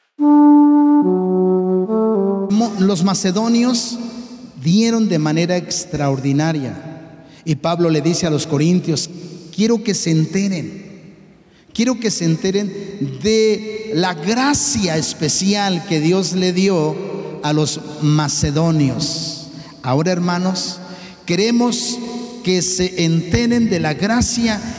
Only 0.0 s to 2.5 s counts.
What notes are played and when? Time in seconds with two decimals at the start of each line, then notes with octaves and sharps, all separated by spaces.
0.19 D4
1.03 F#3
1.87 A3
2.15 G3